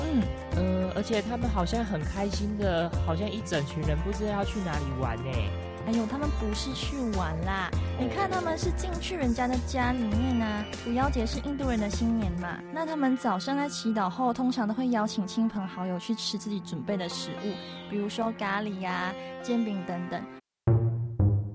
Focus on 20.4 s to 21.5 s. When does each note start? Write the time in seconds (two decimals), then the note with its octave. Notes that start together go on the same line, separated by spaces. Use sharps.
20.67 A#2
21.19 G#2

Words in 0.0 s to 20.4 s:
嗯。呃，而且他们好像很开心的，好像一整群人不知道要去哪里玩呢。哎呦，他们不是去玩啦！你看，他们是进去人家的家里面啊。五幺节是印度人的新年嘛，那他们早上在祈祷后，通常都会邀请亲朋好友去吃自己准备的食物，比如说咖喱呀、煎饼等等。